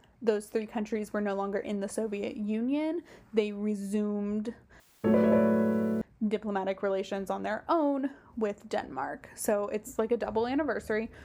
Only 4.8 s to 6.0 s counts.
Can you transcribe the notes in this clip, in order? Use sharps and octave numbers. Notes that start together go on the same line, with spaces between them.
A2 F#3 A3 A4 C#5
B4 D5
C#5 E5
B4 D5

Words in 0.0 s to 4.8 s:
those three countries were no longer in the Soviet Union, they resumed